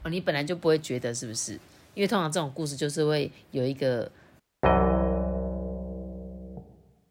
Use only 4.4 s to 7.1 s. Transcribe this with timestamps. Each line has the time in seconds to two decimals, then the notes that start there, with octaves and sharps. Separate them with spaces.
4.63 C2 F#2 E3 D#5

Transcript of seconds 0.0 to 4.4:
哦，你本来就不会觉得是不是？因为通常这种故事就是会有一个